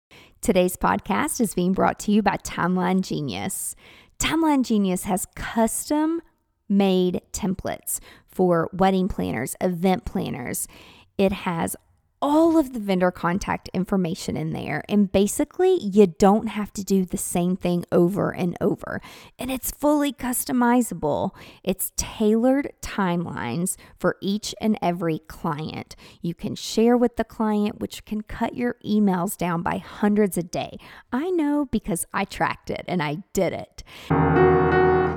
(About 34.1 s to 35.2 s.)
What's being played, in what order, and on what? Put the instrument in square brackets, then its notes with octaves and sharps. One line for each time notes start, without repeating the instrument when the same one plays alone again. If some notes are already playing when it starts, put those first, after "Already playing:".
Already playing: [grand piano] E1 D#2 C#3
F#4
F#4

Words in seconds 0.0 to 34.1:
Today's podcast is being brought to you by Timeline Genius. Timeline Genius has custom made templates for wedding planners, event planners. It has all of the vendor contact information in there. And basically, you don't have to do the same thing over and over. And it's fully customizable. It's tailored timelines for each and every client. You can share with the client, which can cut your emails down by hundreds a day. I know because I tracked it and I did it.